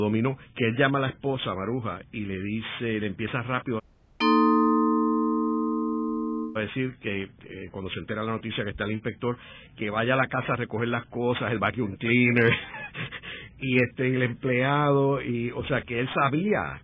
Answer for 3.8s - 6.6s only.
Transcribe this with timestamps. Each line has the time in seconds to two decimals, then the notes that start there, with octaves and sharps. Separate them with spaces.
4.20 A#3 D#4 A4 C6 D#6